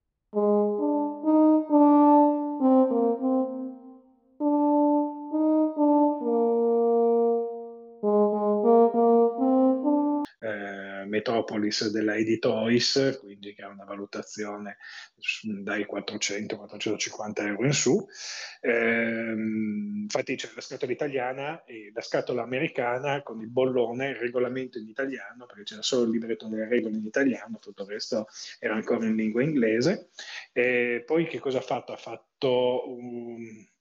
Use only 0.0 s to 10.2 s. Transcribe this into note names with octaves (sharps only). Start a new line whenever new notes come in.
G#3
D4
D#4
D4
C4
A#3
C4
D4
D#4
D4
A#3
G#3
G#3
A#3
A#3
C4
D4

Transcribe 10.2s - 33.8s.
eh, Metropolis della Editois, quindi che ha una valutazione dai 400-450 euro in su. Eh, infatti c'è la scatola italiana e la scatola americana con il bollone, il regolamento in italiano, perché c'era solo il libretto delle regole in italiano, tutto il resto era ancora in lingua inglese. E poi che cosa ha fatto? Ha fatto un,